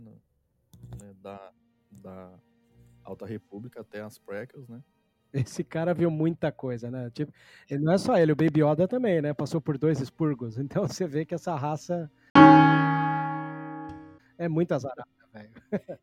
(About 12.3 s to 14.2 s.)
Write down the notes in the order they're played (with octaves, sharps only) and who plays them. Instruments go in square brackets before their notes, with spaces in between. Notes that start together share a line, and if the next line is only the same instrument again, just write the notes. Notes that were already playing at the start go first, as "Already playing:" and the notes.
[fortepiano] D#3 C#4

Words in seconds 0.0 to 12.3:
No, né da, da Alta República até as prequels, né? Esse cara viu muita coisa, né? Tipo, não é só ele, o Baby Yoda também, né? Passou por dois expurgos. Então você vê que essa raça